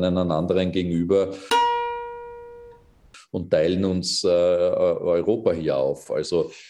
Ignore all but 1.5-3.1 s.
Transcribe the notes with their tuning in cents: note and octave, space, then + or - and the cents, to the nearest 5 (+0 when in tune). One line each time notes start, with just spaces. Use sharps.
A#4 +35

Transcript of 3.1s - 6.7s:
und teilen uns äh, Europa hier auf. Also